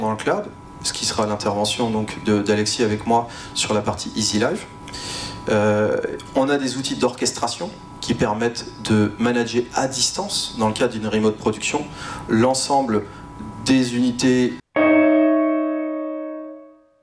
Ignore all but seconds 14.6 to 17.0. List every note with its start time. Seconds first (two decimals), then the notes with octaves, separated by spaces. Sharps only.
14.76 D#4 C#5 E5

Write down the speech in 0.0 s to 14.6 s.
dans le cloud, ce qui sera l'intervention d'Alexis avec moi sur la partie Easy Live. Euh, on a des outils d'orchestration qui permettent de manager à distance, dans le cadre d'une remote production, l'ensemble des unités